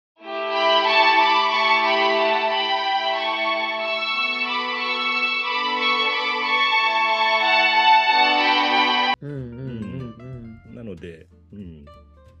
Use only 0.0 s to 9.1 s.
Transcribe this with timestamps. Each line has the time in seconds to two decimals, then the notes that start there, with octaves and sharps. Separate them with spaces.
0.21 A3 E4 G4
0.54 G5 B5
0.87 A5 C#6
1.19 B5 D6
1.52 A3 E4 G4 A5 C#6
1.85 G5 B5
2.18 F#5 A5
2.51 G5 B5
2.83 A3 E4 G4
3.16 A5 C#6
3.81 C#6 E6
4.14 B3 F#4 A4
4.47 B5 D6
4.80 C#6 E6
5.45 B3 D4 A4 B5 D6
5.78 C#6 E6
6.12 B5 D6
6.44 A5 C#6
6.77 A3 E4 A4
7.09 A5 C#6
7.42 F#5 A5
7.74 F#5 A5
8.08 B3 D4 F#4 A4 F#5 A5
8.40 G5 B5
8.73 G5 B5